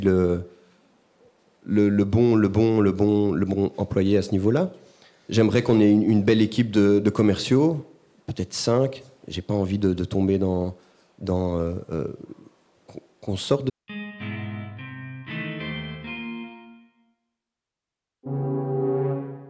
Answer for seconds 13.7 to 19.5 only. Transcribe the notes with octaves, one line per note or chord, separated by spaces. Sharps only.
G#3
G#2 B2 G#3 E4
C3
D#3 E3 G3 A3 D#4
D#2 A3 G4 C5
A#3 F4
C#3 E3 B3 G4